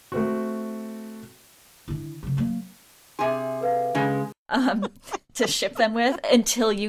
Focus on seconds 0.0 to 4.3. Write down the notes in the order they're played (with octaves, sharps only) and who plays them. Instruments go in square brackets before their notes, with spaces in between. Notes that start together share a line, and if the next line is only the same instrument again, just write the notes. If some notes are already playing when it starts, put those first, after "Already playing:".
[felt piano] A3 C4 F#4
[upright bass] D3 E4
C#3 F#3
F#3 A#3
[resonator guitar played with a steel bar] C3 G#4 [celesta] E5 G#5 C6
[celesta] A4 B4 F5
[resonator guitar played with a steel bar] C#3 G#3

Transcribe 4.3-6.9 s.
um, to ship them with until you